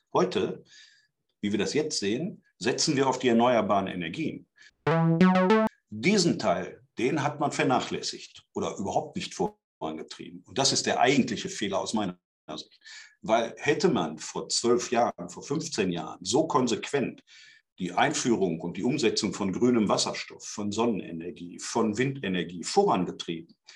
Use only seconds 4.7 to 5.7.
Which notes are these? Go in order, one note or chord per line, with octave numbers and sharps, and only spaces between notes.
D3
E3
F#3
F#3
A3